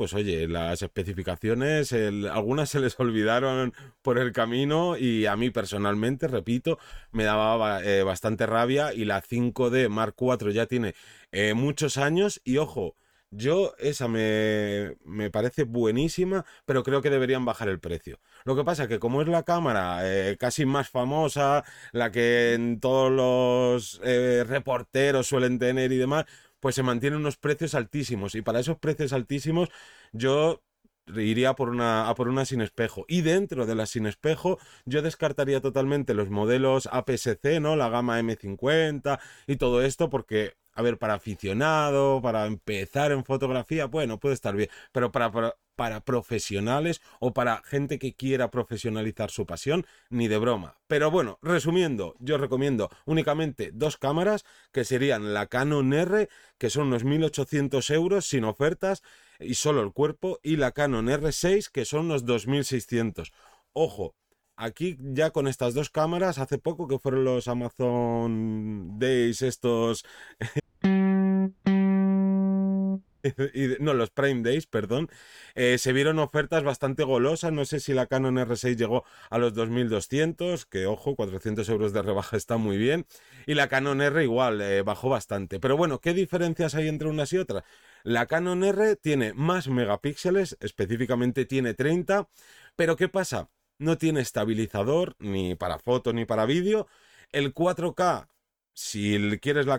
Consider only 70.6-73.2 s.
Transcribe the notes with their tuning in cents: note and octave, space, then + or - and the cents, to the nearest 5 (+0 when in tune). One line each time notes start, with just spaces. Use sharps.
G3 -40
G3 -30